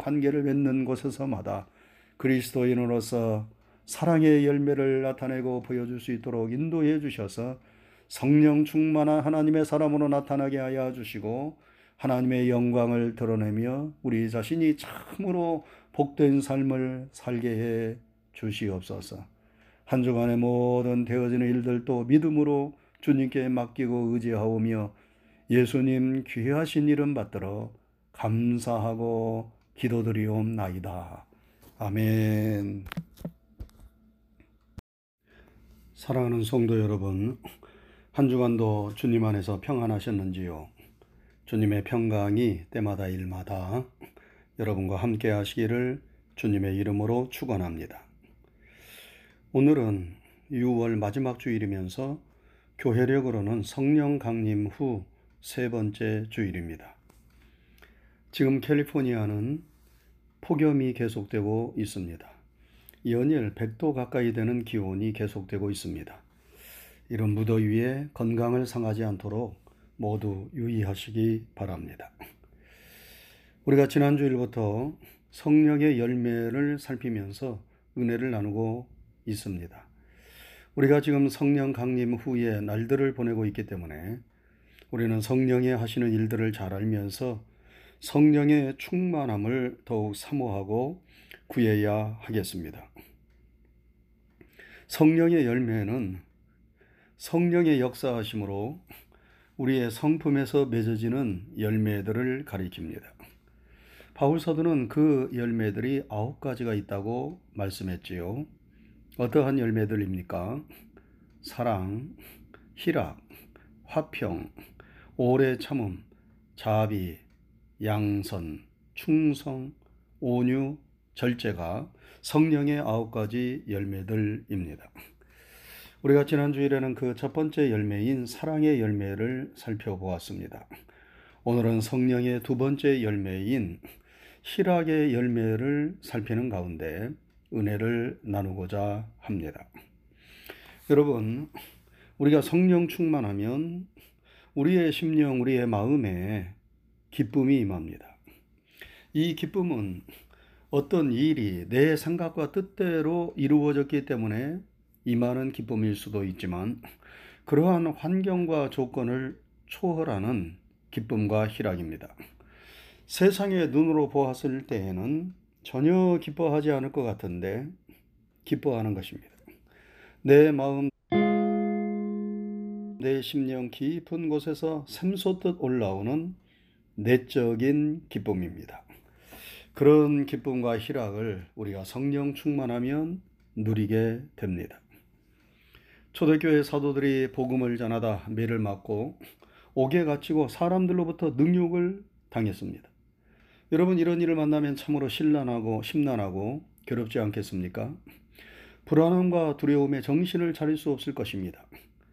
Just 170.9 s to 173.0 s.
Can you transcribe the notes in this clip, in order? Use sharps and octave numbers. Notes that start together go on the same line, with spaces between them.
G#3 F4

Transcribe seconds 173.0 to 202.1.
내 심령 깊은 곳에서 샘솟듯 올라오는 내적인 기쁨입니다. 그런 기쁨과 희락을 우리가 성령 충만하면 누리게 됩니다. 초대교회 사도들이 복음을 전하다 매를 맞고 옥에 갇히고 사람들로부터 능욕을 당했습니다. 여러분 이런 일을 만나면 참으로 신란하고 심란하고 괴롭지 않겠습니까? 불안함과 두려움에 정신을 차릴 수 없을 것입니다.